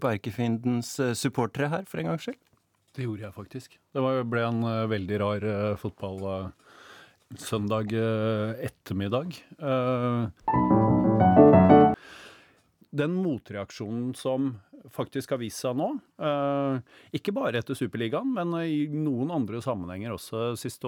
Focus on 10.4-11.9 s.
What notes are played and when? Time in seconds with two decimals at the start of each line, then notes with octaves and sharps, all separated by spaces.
10.48 A5
10.53 B1 B5
10.70 A2 G3
10.87 B1
11.04 A2 G3
11.20 F#2 F#5
11.36 D3 A3 D4 E5
11.53 F#2 E5
11.69 D3 A3 D4 F#5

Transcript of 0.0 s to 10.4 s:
på erkefiendens eh, supportere her for en gangs skyld? Det gjorde jeg faktisk. Det ble en uh, veldig rar fotballsøndag ettermiddag.